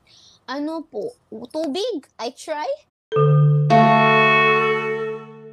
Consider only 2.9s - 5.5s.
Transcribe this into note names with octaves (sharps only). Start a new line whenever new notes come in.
D3 A4
A3 F#4 A4 F5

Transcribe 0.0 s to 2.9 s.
ano po, tubig. I try.